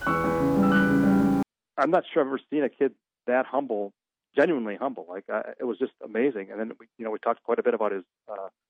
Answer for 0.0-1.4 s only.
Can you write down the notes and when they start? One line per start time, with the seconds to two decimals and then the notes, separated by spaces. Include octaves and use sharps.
0.01 F#6
0.07 E2 C#6 E6
0.24 E2
0.39 C#3
0.56 G3
0.62 E6
0.71 G3 D6 F#6
0.88 C#3
1.03 G3
1.20 G3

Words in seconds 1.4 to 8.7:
I'm not sure I've ever seen a kid that humble, genuinely humble. Like uh, it was just amazing. And then we, you know, we talked quite a bit about his uh,